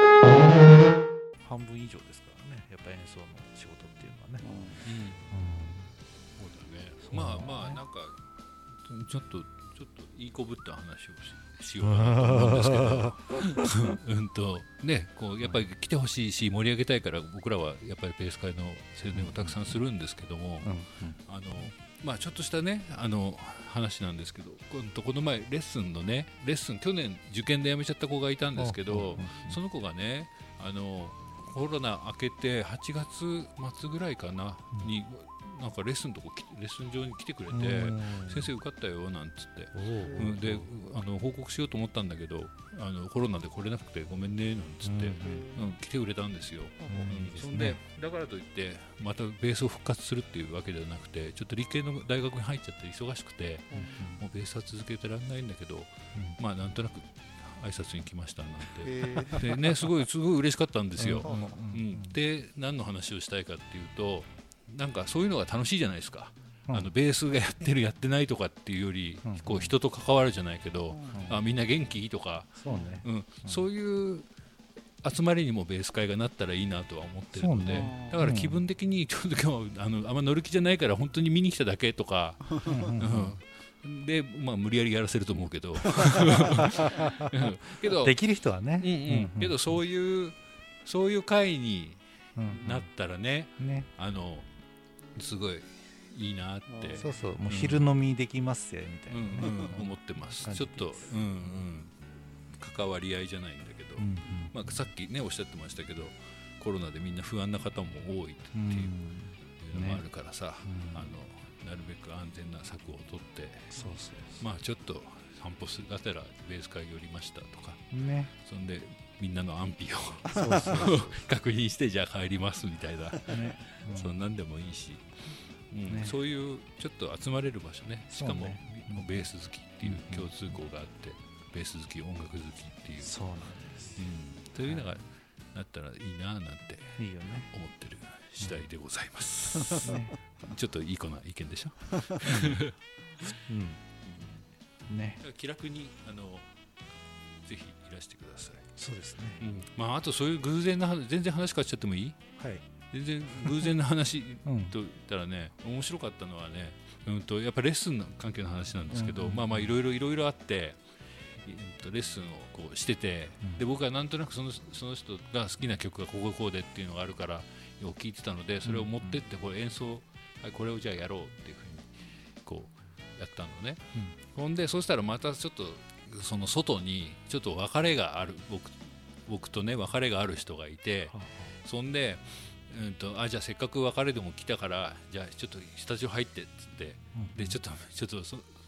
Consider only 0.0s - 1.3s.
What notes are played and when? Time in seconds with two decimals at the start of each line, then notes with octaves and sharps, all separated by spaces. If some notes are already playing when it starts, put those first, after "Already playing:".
Already playing: G#4
0.23 B2
0.31 C#3
0.39 D#3
0.48 E3
0.57 D#3 A#4
0.68 D#3
0.79 E3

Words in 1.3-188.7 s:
半分以上ですからねやっぱ演奏の仕事っていうのはね、そうだね。そうだね。まあまあなんかちょっとちょっといいこぶった話をししようかなと思うんですけど。うんとねこうやっぱり来てほしいし盛り上げたいから僕らはやっぱりベース会の宣伝をたくさんするんですけども、あのまあちょっとしたねあの話なんですけどこのこの前レッスンのねレッスン去年受験で辞めちゃった子がいたんですけど、その子がねあの コロナ明けて8月末ぐらいかな、に なんかレッスンのとこ来レッスン場に来てくれて、うん。先生受かったよなんつって、であの報告しようと思ったんだけどあのコロナで来れなくてごめんねなんつって、うんうん。来てくれたんですよ。そんでね。だからといってまたベースを復活するっていうわけではなくてちょっと理系の大学に入っちゃって忙しくてもうベースは続けてらんないんだけどまあなんとなく挨拶に来ましたなんて。え。ーでねすごいすごい嬉しかったんですよ。うん。うん。うん、で何の話をしたいかっていうとなんかそういうのが楽しいじゃないですか、うん。あのベースがやってるやってないとかっていうより、うん。こう人と関わるじゃないけど、うん。あみんな元気？とか、そうん。そういう集まりにもベース会がなったらいいなとは思ってるので、だから気分的にちょっと今日あのあんま乗る気じゃないから本当に見に来ただけとか、うんで、まあ、無理やりやらせると思うけど。う んけどできる人はね。うんうん。けどそういうそういう会にうんなったらね、ね。あのすごいいいなって、そうそう。もう昼飲みできますよみたいなうんねうん、思ってます。ちょっとうんうん、関わり合いじゃないんだけど、うんうん。まあ、さっきねおっしゃってましたけどコロナでみんな不安な方も多いってうん。いうのもあるからさ、うん。あのなるべく安全な策を取ってそうそうまあちょっと散歩すがてらベース会寄りましたとかね。そんでみんなの安否をそうそう 確認してじゃあ帰りますみたいな、ね。うん。そんなんでもいいし、うん。ね。そういうちょっと集まれる場所ね。しかもねもうベース好きっていううん共通項があって、ベース好き音楽好きっていう、そうなんです。うん、というのがなったらいいななんていいよね。思ってる次第でございます、ねちょっといい子な意見でしょ？うん。ね。気楽にあのぜひいらしてください、そうですね。うん。まあ、あとそういう偶然な話全然話変わっちゃってもいい？はい。全然偶然な話うん。と言ったらね面白かったのはね、うん、とやっぱレッスンの関係の話なんですけど、うんうんまあまあいろいろいろいろあって、うん、とレッスンをこうしてて、うん。で僕はなんとなくそのその人が好きな曲がこここうでっていうのがあるからよく聞いてたのでそれを持ってってこれ演奏、はい、これをじゃあやろうっていうふうにこうやったのね、ほんでそしたらまたちょっとその外にちょっと別れがある僕僕とね別れがある人がいて、はそんで、うん、とあじゃあせっかく別れでも来たからじゃあちょっとスタジオ入ってっつってうんでちょっと ちょっとそ